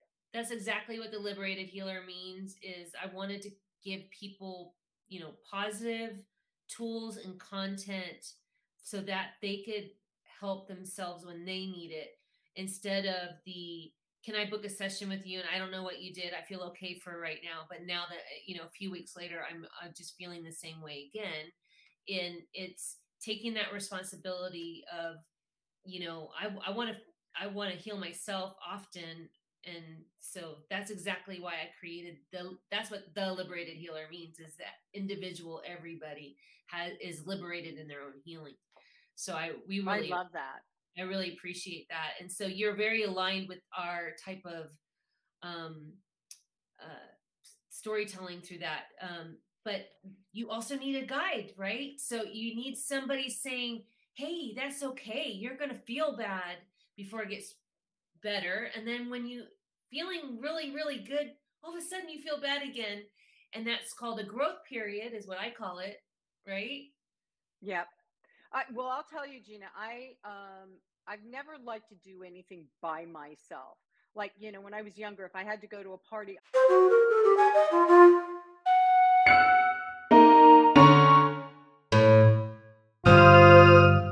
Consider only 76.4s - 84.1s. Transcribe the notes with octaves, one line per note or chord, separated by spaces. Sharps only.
C5
F#4
A#4
A4
G4
G#5
D#5
F4
F4
F#5
E6 F#6 C#7
A#3 D#4 A#5
D3 C#4 A#5 C#6
A2
G2 D3 F4 C5 D#6 F6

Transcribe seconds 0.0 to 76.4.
That's exactly what the liberated healer means is i wanted to give people you know positive tools and content so that they could help themselves when they need it instead of the can i book a session with you? And i don't know what you did. I feel okay for right now but now that you know a few weeks later i'm, I'm just feeling the same way again. And it's taking that responsibility of you know i want to i want to heal myself often. And so that's exactly why i created the that's what the liberated healer means is that individual everybody has is liberated in their own healing. So i we really i love that. I really appreciate that. And so you're very aligned with our type of um uh storytelling through that. Um but you also need a guide right? So you need somebody saying hey that's okay. You're going to feel bad before it gets better. And then when you feeling really really good all of a sudden you feel bad again. And that's called a growth period is what i call it right? Yep. I, well i'll tell you gina i um i've never liked to do anything by myself like you know when i was younger if i had to go to a party